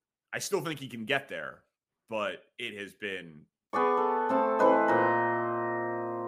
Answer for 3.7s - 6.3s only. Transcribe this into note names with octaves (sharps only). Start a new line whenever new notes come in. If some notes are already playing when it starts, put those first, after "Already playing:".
B3 G#4 D5 C#6
A4
A3 C4 A5
E3 C4 B4 D#5
A#2 A#5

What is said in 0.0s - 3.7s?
I still think he can get there, but it has been